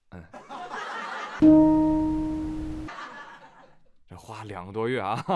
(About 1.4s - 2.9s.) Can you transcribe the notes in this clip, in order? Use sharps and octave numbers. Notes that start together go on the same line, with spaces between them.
D#4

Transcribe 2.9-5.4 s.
这花两个多月啊，